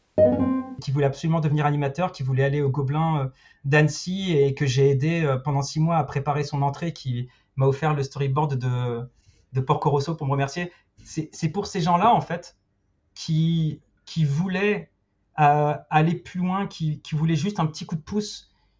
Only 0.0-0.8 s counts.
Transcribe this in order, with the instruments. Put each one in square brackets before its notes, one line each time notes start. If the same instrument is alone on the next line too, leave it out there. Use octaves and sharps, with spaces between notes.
[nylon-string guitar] D#5
B3
C#4
C4